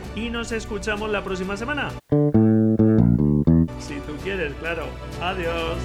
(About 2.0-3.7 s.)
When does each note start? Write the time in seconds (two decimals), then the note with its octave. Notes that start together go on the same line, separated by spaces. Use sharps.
2.12 D3
2.34 A2
2.79 A2
2.98 A#1
3.19 D2
3.47 E2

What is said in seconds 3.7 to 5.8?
Si tú quieres, claro. Adiós.